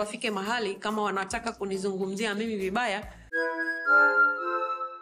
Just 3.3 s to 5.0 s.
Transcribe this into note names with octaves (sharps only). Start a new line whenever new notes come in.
E4 B4 G#6
G#6
D4 G#4 C5 F6
F4 A4 C5 E6